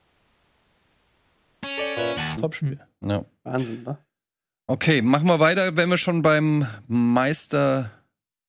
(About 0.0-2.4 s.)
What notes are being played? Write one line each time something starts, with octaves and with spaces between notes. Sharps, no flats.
C#4
A4 D5 G5
A#2 B4 E5
D#2 F#5 G#5 A5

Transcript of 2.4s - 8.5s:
Topspiel. Ja. Wahnsinn, ne? Okay, machen wir weiter, wenn wir schon beim Meisterrennen